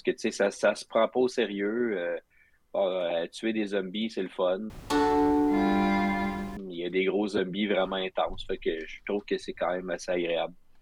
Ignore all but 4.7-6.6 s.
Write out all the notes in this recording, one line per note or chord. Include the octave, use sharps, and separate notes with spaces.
D4 F#4 A4
G3 F4